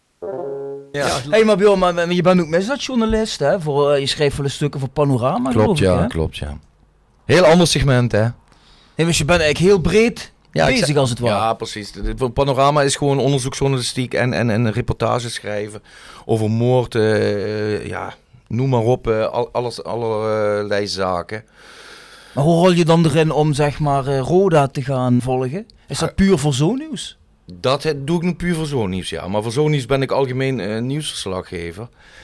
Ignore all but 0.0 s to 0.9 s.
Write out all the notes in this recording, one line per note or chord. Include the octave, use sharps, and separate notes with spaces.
F2
G3
C3
F3
C#3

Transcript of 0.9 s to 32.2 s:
Ja. hey, maar Bjorn, maar, je bent ook misdaadjournalist, hè? Voor, eh, je schreef wel stukken voor Panorama, Klopt, ik, ja, hè? klopt, ja. Heel ander segment, hè? Nee, dus je bent eigenlijk heel breed Ja, ik bezig zeg- als het ware. Ja, precies. Panorama is gewoon onderzoeksjournalistiek en, en, en reportages schrijven over moord, eh, ja, noem maar op, eh, al, alles, allerlei zaken. Maar hoe rol je dan erin om zeg maar eh, Roda te gaan volgen? Is dat puur voor zo'n nieuws? Dat doe ik nu puur voor zo'n nieuws, ja. Maar voor zo'n nieuws ben ik algemeen eh, nieuwsverslaggever.